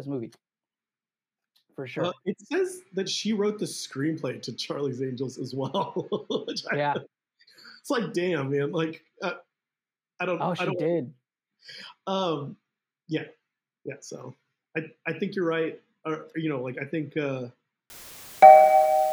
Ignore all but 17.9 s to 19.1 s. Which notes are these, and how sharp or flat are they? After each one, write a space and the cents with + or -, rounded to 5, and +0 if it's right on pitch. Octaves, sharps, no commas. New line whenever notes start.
D#5 +0 G5 -45